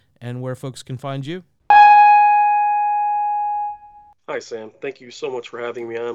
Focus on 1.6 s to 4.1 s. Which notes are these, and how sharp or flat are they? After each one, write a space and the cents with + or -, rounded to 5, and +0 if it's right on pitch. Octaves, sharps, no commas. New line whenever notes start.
G#5 +0